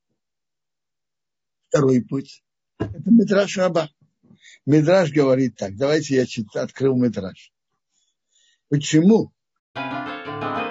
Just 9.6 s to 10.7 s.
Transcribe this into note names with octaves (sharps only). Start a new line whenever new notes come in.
C3 C#4 B4 F5 G5 G#5
D4 F4
A4 C5 C#5 F5
A2 D3 D5
E3 G#3 B3 C4 D4
A3 A#3 B4 C5 D#5